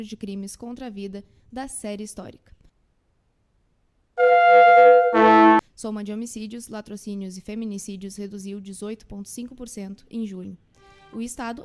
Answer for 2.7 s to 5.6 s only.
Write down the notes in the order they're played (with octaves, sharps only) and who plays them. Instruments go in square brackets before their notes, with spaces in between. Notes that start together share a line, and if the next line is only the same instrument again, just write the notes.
[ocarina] B4 [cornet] F5
[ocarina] B4
[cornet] A3 [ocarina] E4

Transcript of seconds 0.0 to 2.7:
de crimes contra a vida da série histórica.